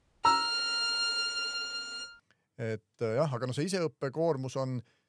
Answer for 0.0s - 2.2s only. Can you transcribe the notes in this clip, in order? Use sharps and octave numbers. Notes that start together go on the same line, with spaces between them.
A#5 E6 F6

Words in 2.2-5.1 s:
et äh, jah, aga noh, see iseõppe koormus on